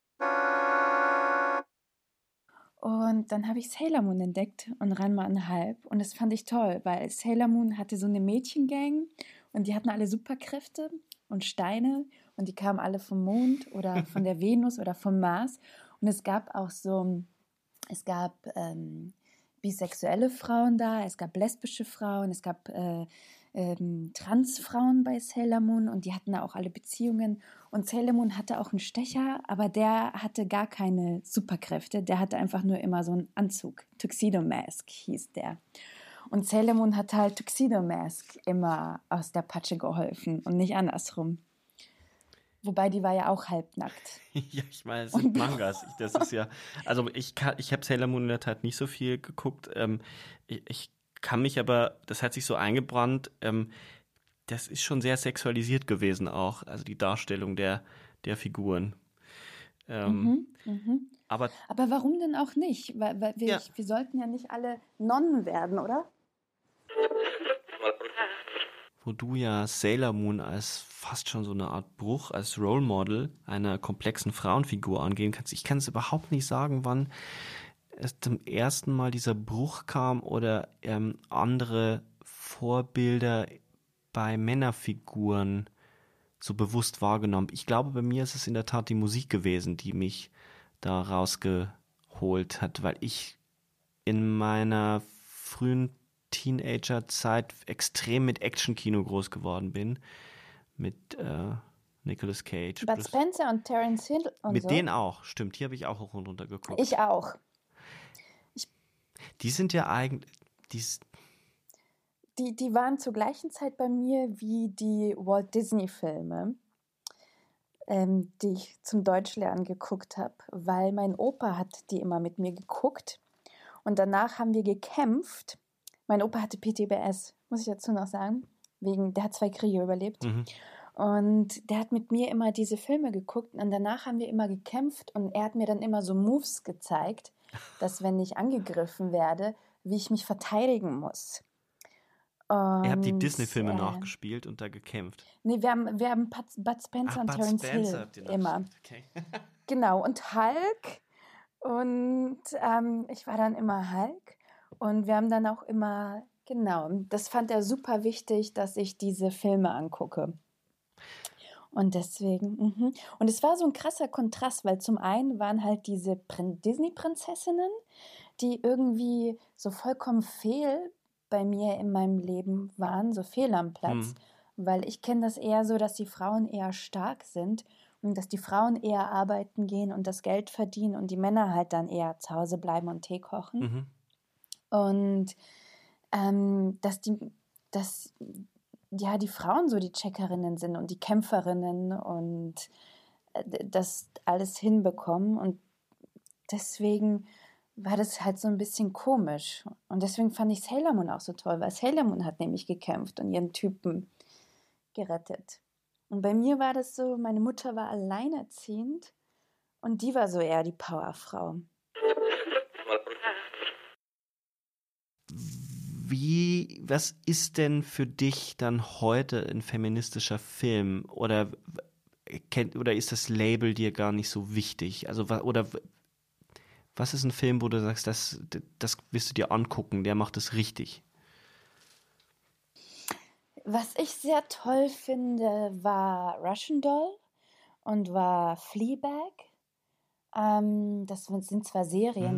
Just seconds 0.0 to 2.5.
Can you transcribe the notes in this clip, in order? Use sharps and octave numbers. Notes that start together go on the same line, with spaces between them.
C#4 D4 F4 F#4 B4 C#5